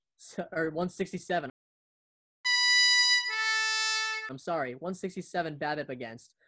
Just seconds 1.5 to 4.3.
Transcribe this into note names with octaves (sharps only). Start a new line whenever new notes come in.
B5
A4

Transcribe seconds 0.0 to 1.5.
or 167.